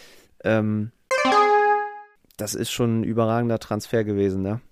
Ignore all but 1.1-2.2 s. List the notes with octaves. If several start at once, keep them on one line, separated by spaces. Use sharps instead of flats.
C5
D5
C4
G#4